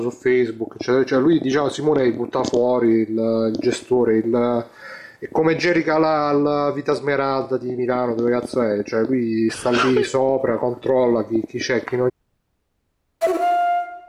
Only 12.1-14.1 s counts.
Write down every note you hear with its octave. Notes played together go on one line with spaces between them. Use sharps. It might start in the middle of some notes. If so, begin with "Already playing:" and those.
E5
F#4
E4
F5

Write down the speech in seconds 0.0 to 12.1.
su Facebook, cioè, cioè lui diciamo Simone butta fuori il, il gestore, il, è come Jerry alla Vita Smeralda di Milano, dove cazzo è? Cioè lui sta lì sopra, controlla chi, chi c'è, chi non